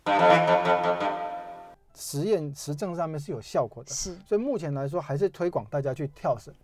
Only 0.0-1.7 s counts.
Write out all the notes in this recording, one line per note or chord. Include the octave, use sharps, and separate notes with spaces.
G2
F2
E3
F2
F2
F2
G2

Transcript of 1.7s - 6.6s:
实验实证上面是有效果的。是，所以目前来说，还是推广大家去跳绳。